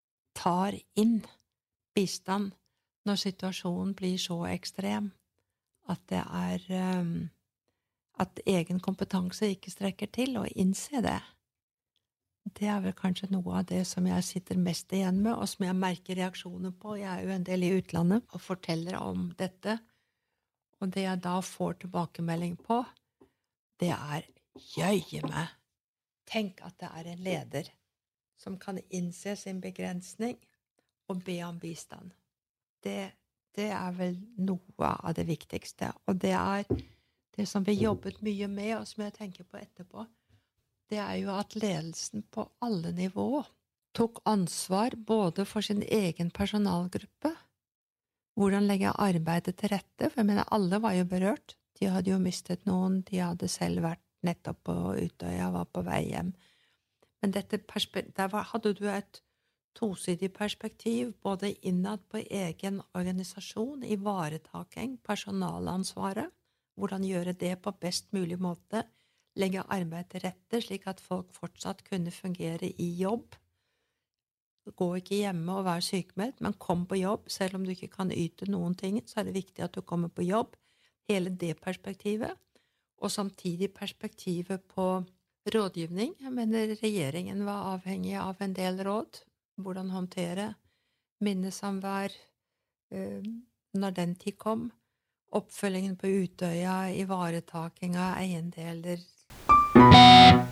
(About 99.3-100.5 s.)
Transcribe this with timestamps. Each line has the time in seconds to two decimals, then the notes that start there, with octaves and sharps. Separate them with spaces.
99.49 D6
99.75 B2 B5
99.91 F2 F#5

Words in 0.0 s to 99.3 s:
tar inn bistand når situasjonen blir så ekstrem at det er um, At egen kompetanse ikke strekker til, å innse det. Det er vel kanskje noe av det som jeg sitter mest igjen med, og som jeg merker reaksjoner på. Jeg er jo en del i utlandet og forteller om dette, og det jeg da får tilbakemelding på, det er jøye meg, tenk at det er en leder som kan innse sin begrensning og be om bistand. Det, det, er vel noe av det viktigste. Og det er det som vi jobbet mye med, og som jeg tenker på etterpå. det er jo at ledelsen på alle nivå tok ansvar både for sin egen personalgruppe, hvordan legge arbeidet til rette, for jeg mener alle var jo berørt, de hadde jo mistet noen, de hadde selv vært nettopp på Utøya, var på vei hjem. Men der hadde du et tosidig perspektiv, både innad på egen organisasjon, ivaretaking, personalansvaret, hvordan gjøre det på best mulig måte, legge arbeid til rette slik at folk fortsatt kunne fungere i jobb. Gå ikke hjemme og være sykemeldt, men kom på jobb. Selv om du ikke kan yte noen ting, så er det viktig at du kommer på jobb. Hele det perspektivet. Og samtidig perspektivet på rådgivning. Jeg mener regjeringen var avhengig av en del råd. Hvordan håndtere minnesamvær eh, når den tid kom. Oppfølgingen på Utøya, ivaretaking av eiendeler,